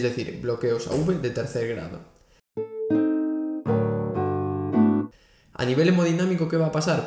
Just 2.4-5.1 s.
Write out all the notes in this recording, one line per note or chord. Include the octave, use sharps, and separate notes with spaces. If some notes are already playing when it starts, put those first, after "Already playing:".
A4
C4 D#4
D2 A2 F#3 A#4 B4 G5
G2 D3 F#4
G#2 A3 B3 D4 E4 F#4